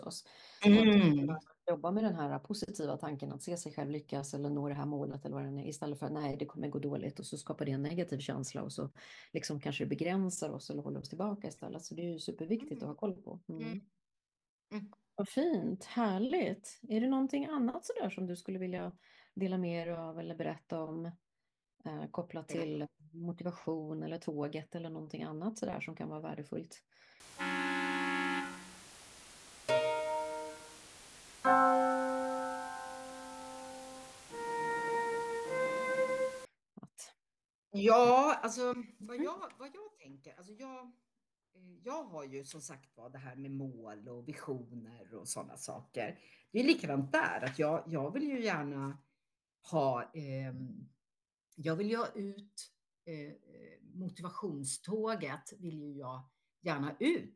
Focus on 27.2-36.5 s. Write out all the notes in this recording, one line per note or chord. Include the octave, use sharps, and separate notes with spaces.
F#3 C#4 D4 F4
D#4 A#4
C4 F#5 A5
A#4
C5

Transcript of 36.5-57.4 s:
Att... Ja, alltså vad jag, vad jag tänker, alltså jag, eh, jag har ju som sagt var det här med mål och visioner och sådana saker. Det är likadant där, att jag, jag vill ju gärna ha, eh, jag vill ju ha ut eh, motivationståget, vill ju jag gärna ut